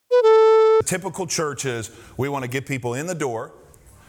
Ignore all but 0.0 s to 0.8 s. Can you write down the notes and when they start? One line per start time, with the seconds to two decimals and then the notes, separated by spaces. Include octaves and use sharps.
0.11 B4
0.23 A4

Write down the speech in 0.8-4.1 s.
typical church is we want to get people in the door